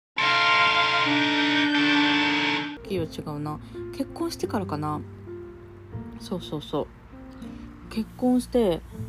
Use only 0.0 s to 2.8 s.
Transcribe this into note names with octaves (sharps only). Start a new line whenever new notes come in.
D#4 A4 F5 C6
D4 G6
D#3 A4